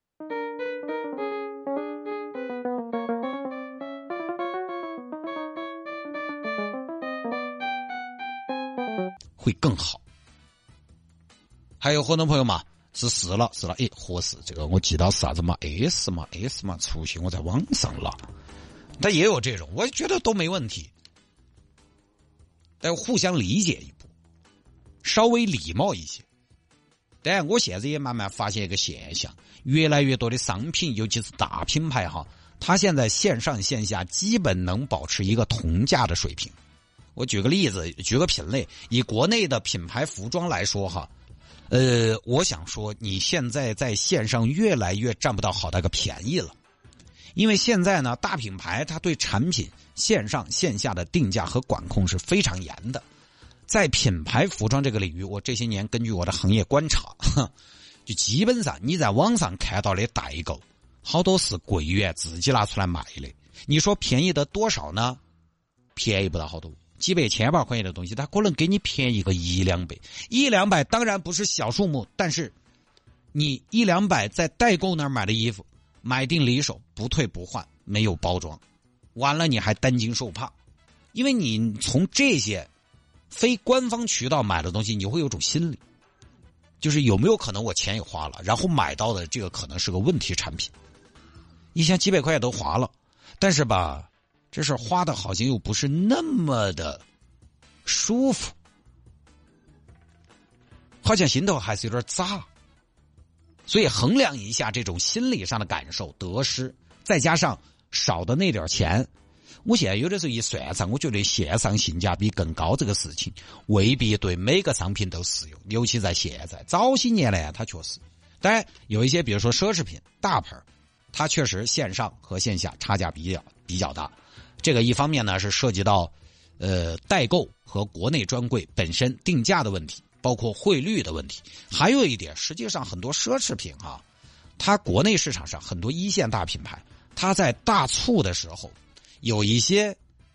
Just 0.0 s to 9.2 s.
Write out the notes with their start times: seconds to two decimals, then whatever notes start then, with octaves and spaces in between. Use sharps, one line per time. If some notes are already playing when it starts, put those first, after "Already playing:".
0.20 D#4
0.30 D4 A#4
0.60 B4
0.83 D4
0.88 D#4 A#4
1.04 D4
1.13 C4
1.18 C#4 G#4
1.67 C#4
1.77 D4 G#4
2.06 G#4
2.35 C4 B4
2.50 B3
2.65 B3
2.78 A#3
2.93 A#3 C#5
3.09 A#3
3.23 C4 C#5
3.33 C#4
3.45 C4
3.51 D5
3.81 C#4 E5
4.10 F4 D5
4.20 E4
4.29 F4
4.39 F4 C#5
4.54 F#4
4.69 F4 C#5
4.83 E4
4.98 B3
5.12 D#4
5.24 E4 C#5
5.36 D#4
5.57 E4 C#5
5.86 D5
6.05 D4
6.15 D#4 D5
6.29 D4
6.44 A3 D5
6.58 G#3
6.73 C4
6.89 E4
7.02 C4 D#5
7.25 A#3
7.32 B3 D5
7.61 G5
7.90 F#5
8.19 G5
8.49 C4 G#5
8.78 B3 G5
8.88 A3
8.98 F#3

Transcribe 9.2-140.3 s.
会更好。还有很多朋友嘛 是试了试了，哎，合适这个我记到是啥子嘛？S 嘛 S 嘛，出去我在网上了。他也有这种，我觉得都没问题。但互相理解一步，稍微礼貌一些。但我现在也慢慢发现一个现象，越来越多的商品，尤其是大品牌哈。它现在线上线下基本能保持一个同价的水平。我举个例子，举个品类，以国内的品牌服装来说哈，呃，我想说你现在在线上越来越占不到好大个便宜了，因为现在呢，大品牌它对产品线上线下的定价和管控是非常严的。在品牌服装这个领域，我这些年根据我的行业观察，就基本上你在网上看到的代购。好多是柜员自己拿出来卖的，你说便宜的多少呢？便宜不到好多，几百千把块钱的东西，他可能给你便宜个一两百，一两百当然不是小数目，但是你一两百在代购那儿买的衣服，买定离手，不退不换，没有包装，完了你还担惊受怕，因为你从这些非官方渠道买的东西，你会有种心理，就是有没有可能我钱也花了，然后买到的这个可能是个问题产品。一下几百块钱都花了，但是吧，这事花的好像又不是那么的舒服。好像心头还是有点杂。所以衡量一下这种心理上的感受得失，再加上少的那点钱，我现在有的时候一算账，我觉得线上性价比更高这个事情未必对每个商品都适用，尤其在现在早些年呢，它确实。当然有一些，比如说奢侈品大牌它确实线上和线下差价比较比较大。这个一方面呢是涉及到呃代购和国内专柜本身定价的问题。包括汇率的问题，还有一点，实际上很多奢侈品啊，它国内市场上很多一线大品牌，它在大促的时候有一些